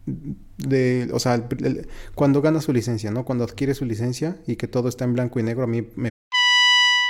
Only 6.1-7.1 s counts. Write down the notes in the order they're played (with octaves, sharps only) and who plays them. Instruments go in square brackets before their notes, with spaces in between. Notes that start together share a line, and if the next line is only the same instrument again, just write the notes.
[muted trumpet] B5